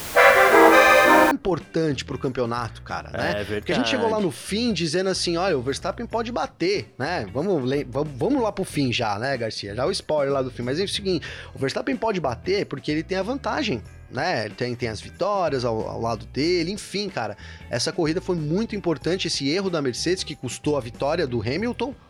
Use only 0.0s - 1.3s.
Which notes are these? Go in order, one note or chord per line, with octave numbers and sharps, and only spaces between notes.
B4 C#5 D5 E5 F5 G5
G4 C5 F5
A#3 E4 G4 G#4
C5 D5 G5 D#6
G3 C4 D#4 F4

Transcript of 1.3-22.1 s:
importante pro campeonato, cara, né? É verdade. Porque a gente chegou lá no fim dizendo assim, olha, o Verstappen pode bater, né? Vamos, vamos, vamos lá pro fim já, né, Garcia? Já o spoiler lá do fim. Mas é o seguinte, o Verstappen pode bater porque ele tem a vantagem, né? Ele tem, tem as vitórias ao, ao lado dele, enfim, cara. Essa corrida foi muito importante, esse erro da Mercedes que custou a vitória do Hamilton,